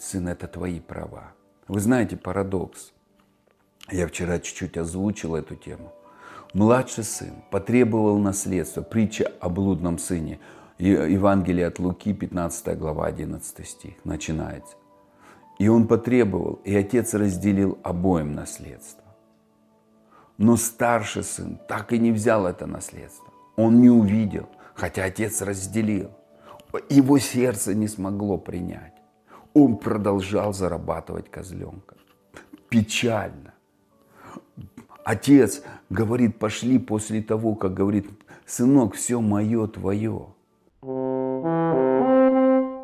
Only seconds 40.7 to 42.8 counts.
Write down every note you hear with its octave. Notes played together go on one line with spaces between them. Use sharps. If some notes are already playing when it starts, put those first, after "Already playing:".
C3
E3
C3
C4
C4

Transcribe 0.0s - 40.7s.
сын, это твои права. Вы знаете парадокс. Я вчера чуть-чуть озвучил эту тему. Младший сын потребовал наследства, притча о блудном сыне– Евангелие от Луки, 15 глава, 11 стих, начинается. И он потребовал, и отец разделил обоим наследство. Но старший сын так и не взял это наследство. Он не увидел, хотя отец разделил. Его сердце не смогло принять. Он продолжал зарабатывать козленка. Печально. Отец говорит, пошли после того, как говорит, сынок, все мое твое.